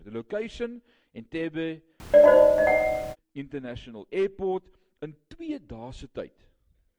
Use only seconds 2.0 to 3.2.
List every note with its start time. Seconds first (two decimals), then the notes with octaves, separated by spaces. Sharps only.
2.14 D5
2.24 D#4 F#4 C5 D#5
2.58 D#5
2.67 F#5